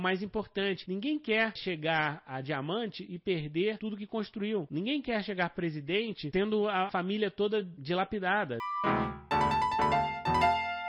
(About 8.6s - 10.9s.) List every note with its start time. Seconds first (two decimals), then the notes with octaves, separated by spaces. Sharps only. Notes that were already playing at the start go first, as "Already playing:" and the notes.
Already playing: B5 D6
8.84 D2 C3 E3 G#3
9.31 E1 D2 D3 A5
9.41 B5
9.51 A5
9.62 B5
9.72 A5
9.79 E1 D2 D3 A3 B5
9.92 F5 A5
10.25 E1 E2 B2 A5
10.34 B5
10.41 F5 A5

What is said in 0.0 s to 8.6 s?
o mais importante. Ninguém quer chegar a diamante e perder tudo que construiu. Ninguém quer chegar presidente tendo a família toda dilapidada.